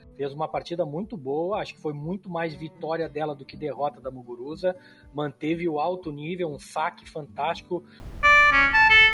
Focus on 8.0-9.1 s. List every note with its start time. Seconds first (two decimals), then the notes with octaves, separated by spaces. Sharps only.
8.24 D5
8.52 C#4
8.74 A5
8.90 A4